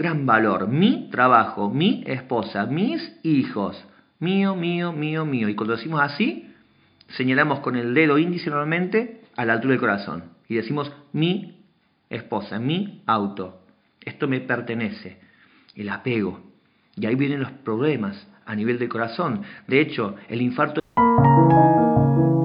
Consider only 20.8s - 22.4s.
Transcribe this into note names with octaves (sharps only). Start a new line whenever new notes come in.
A#3 B5
C#3
A#5
E3
G#5
D#4
A#3
C#3
E3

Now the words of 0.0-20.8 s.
gran valor. Mi trabajo, mi esposa, mis hijos, mío, mío, mío, mío. Y cuando decimos así, señalamos con el dedo índice normalmente a la altura del corazón y decimos mi esposa, mi auto. Esto me pertenece. El apego. Y ahí vienen los problemas a nivel de corazón. De hecho, el infarto